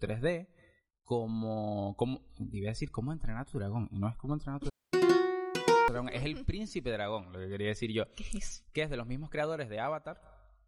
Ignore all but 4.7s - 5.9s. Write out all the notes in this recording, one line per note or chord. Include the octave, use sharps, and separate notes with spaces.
F#4
F4
F#4
B4
A#4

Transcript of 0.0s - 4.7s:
3D como, como, iba a decir cómo entrenar a tu dragón, y no es cómo entrenar a tu